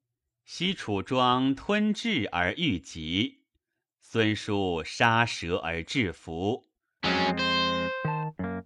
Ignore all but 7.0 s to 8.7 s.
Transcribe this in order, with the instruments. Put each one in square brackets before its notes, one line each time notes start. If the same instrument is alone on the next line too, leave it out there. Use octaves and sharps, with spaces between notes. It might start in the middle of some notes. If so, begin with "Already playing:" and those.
[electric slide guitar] F2 G#3 C4 [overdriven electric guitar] F#3 C#4
[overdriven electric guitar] C5
[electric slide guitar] D#3 A5
F#2 A#3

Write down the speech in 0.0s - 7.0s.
西楚庄吞智而欲疾，孙叔杀蛇而制服。